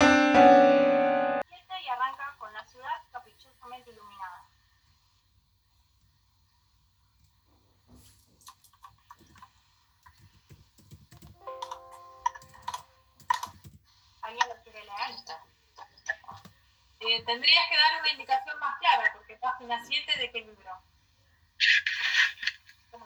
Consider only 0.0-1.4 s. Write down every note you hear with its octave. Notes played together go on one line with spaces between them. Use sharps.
C4 D4
B3 C#4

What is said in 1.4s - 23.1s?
7 y arranca con la ciudad caprichosamente iluminada. ¿Alguien lo quiere leer? Eh, tendrías que dar una indicación más clara, porque página 7 de qué libro. ¿Cómo